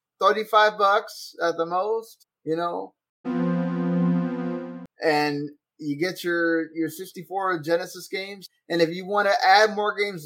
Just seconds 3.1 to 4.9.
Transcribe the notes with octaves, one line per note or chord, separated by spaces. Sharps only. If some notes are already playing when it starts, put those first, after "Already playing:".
F3 B3 C4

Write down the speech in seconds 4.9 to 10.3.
and you get your your 64 Genesis games, and if you want to add more games